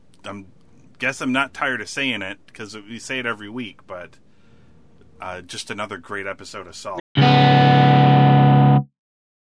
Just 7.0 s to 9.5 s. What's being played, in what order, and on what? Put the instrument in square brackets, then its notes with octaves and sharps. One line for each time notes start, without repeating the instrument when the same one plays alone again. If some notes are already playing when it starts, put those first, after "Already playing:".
[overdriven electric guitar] C#2 B3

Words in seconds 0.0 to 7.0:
I'm, guess I'm not tired of saying it because we say it every week, but uh, just another great episode of Saul.